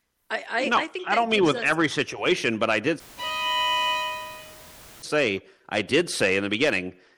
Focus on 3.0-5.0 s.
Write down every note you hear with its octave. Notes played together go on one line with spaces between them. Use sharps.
D#5 B5